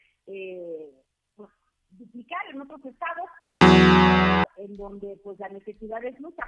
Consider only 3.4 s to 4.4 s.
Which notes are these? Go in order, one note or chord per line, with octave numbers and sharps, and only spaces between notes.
E2 F#3